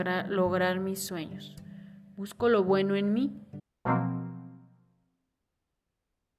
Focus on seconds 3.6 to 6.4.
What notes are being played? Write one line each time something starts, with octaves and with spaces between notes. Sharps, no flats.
B2 F3 F#3 A#3 C4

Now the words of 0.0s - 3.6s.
lograr mis sueños. Busco lo bueno en mí